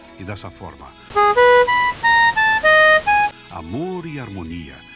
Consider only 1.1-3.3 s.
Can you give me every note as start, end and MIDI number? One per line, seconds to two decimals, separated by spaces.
1.16 1.31 68
1.37 1.62 71
1.68 1.89 83
2.04 2.29 82
2.37 2.57 81
2.64 2.96 75
3.07 3.25 80